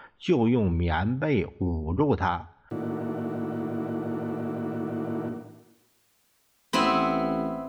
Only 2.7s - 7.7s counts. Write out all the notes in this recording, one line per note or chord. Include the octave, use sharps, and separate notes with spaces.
A2 D#3 A#3 D4 E4 F#4
A1 B3 C4 E4